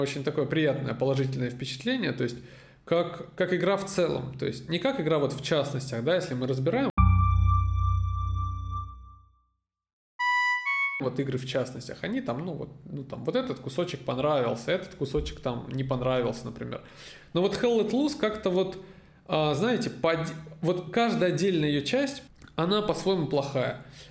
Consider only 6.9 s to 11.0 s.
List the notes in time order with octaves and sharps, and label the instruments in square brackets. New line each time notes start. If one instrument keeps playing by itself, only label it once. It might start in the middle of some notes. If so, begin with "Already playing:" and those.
[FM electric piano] B1 F#2 D6
[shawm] B5
C#6